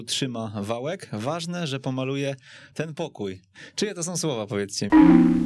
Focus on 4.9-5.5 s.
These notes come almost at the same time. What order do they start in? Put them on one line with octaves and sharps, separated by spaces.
D#4 C#4 F3 E4 B3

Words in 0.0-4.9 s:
trzyma wałek. Ważne, że pomaluje ten pokój. Czyje to są słowa, powiedzcie